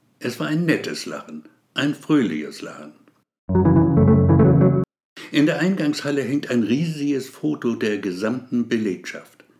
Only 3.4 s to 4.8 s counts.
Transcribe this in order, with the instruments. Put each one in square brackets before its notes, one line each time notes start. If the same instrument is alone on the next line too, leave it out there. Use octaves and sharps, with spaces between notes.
[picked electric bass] F#2
F#3
C#3 E3
E3
C#3
F#2 A3
A3
F#2
C#3 E3
A3
E2 F#3
F#3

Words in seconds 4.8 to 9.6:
In der Eingangshalle hängt ein riesiges Foto der gesamten Belegschaft.